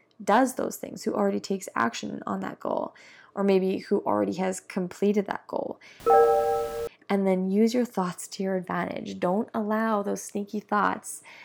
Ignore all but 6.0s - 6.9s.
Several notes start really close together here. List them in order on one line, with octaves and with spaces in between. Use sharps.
A#4 G5 D5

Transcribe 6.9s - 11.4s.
And then use your thoughts to your advantage. Don't allow those sneaky thoughts,